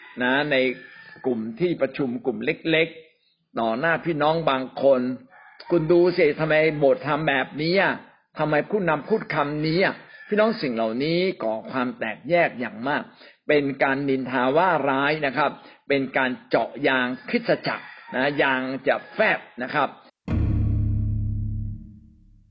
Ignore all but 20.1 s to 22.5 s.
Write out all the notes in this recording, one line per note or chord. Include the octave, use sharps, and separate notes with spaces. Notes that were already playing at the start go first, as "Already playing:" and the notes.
D1 G#2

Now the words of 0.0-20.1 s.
นะในกลุ่มที่ประชุมกลุ่มเล็กๆต่อหน้าพี่น้องบางคนคุณดูสิทำไมโบสถ์ทำแบบนี้ทำไมผู้นำพูดคำนี้พี่น้องสิ่งเหล่านี้ก่อความแตกแยกอย่างมากเป็นการนินทาว่าร้ายนะครับเป็นการเจาะยางคิดจักรนะยางจะแฟบนะครับ